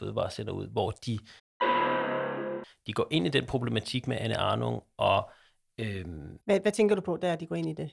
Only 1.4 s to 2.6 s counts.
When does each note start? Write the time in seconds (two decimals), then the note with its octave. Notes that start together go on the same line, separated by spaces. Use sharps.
1.61 C#2 F4 G#4 C5 B5